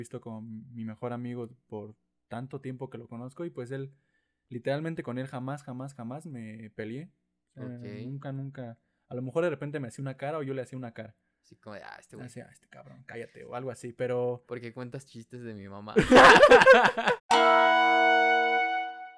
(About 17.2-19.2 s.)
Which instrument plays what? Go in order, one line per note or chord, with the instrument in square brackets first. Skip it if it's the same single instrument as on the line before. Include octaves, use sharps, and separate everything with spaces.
[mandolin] A#3 E4 [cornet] F#5